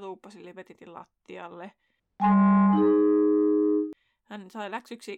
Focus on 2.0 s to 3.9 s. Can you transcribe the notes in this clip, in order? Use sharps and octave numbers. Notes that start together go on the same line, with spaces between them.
G3 G#5 C6
D#4 G#4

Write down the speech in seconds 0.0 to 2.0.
tuuppasi Libetitin lattialle.